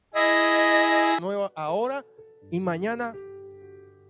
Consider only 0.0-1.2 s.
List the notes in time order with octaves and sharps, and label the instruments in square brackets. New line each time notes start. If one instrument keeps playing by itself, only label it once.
[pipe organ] E4 G#4 A#6 [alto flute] D#5